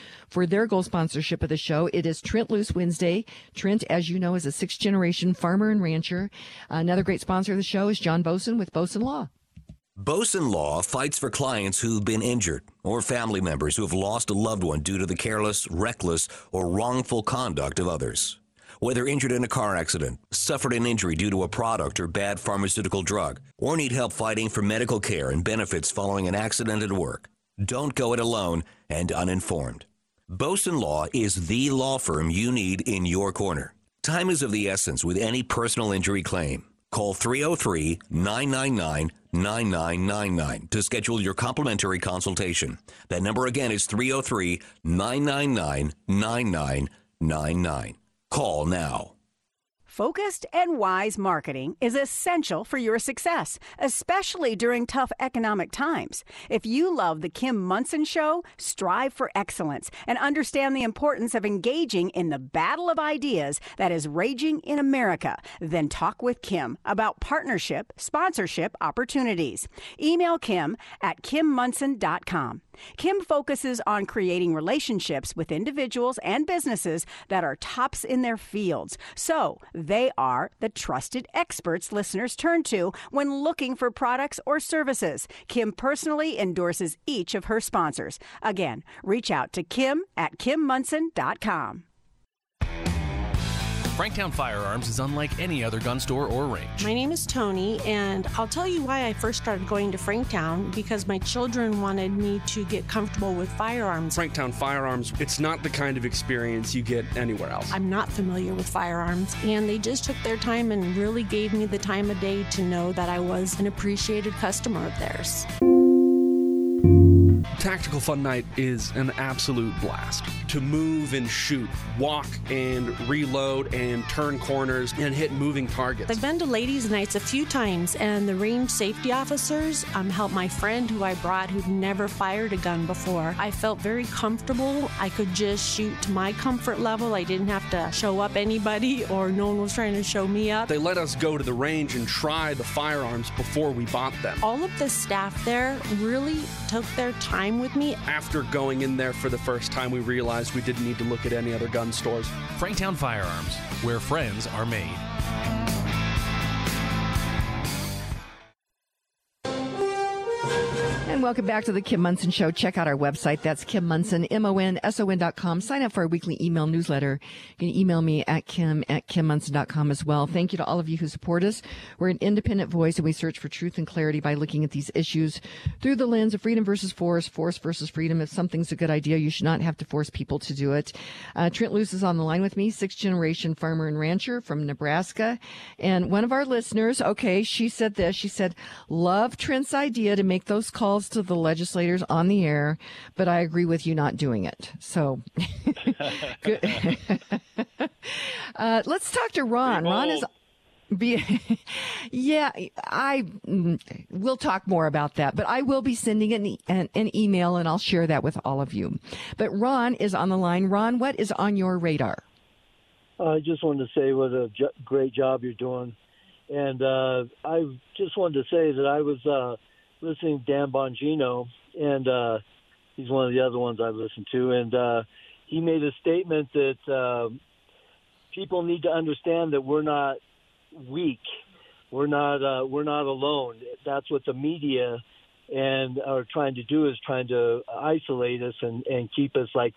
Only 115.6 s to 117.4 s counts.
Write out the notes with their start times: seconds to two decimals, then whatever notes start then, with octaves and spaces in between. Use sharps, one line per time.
115.62 C4 F4
116.84 F#2 D#3 E3 A#3 C#4 F4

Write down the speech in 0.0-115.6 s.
for their gold sponsorship of the show. It is Trent Loos Wednesday. Trent, as you know, is a sixth generation farmer and rancher. Another great sponsor of the show is John Boesen with Boesen Law. Boesen Law fights for clients who've been injured or family members who have lost a loved one due to the careless, reckless, or wrongful conduct of others. Whether injured in a car accident, suffered an injury due to a product or bad pharmaceutical drug, or need help fighting for medical care and benefits following an accident at work, don't go it alone and uninformed. Boesen Law is the law firm you need in your corner. Time is of the essence with any personal injury claim. Call 303 999 9999 to schedule your complimentary consultation. That number again is 303 999 9999. Call now. Focused and wise marketing is essential for your success, especially during tough economic times. If you love The Kim Monson Show, strive for excellence and understand the importance of engaging in the battle of ideas that is raging in America, then talk with Kim about partnership, sponsorship opportunities. Email Kim at kimmonson.com. Kim focuses on creating relationships with individuals and businesses that are tops in their fields. So they are the trusted experts listeners turn to when looking for products or services. Kim personally endorses each of her sponsors. Again, reach out to Kim at kimmonson.com. Franktown Firearms is unlike any other gun store or range. My name is Tony, and I'll tell you why I first started going to Franktown because my children wanted me to get comfortable with firearms. Franktown Firearms, it's not the kind of experience you get anywhere else. I'm not familiar with firearms, and they just took their time and really gave me the time of day to know that I was an appreciated customer of theirs.